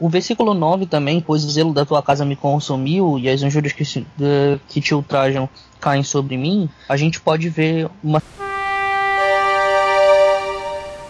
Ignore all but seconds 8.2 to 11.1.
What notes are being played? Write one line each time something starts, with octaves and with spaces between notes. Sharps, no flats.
G4
D5 A#5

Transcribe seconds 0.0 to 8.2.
o versículo 9 também, pois o zelo da tua casa me consumiu e as injúrias que, se- de- que te ultrajam caem sobre mim. A gente pode ver uma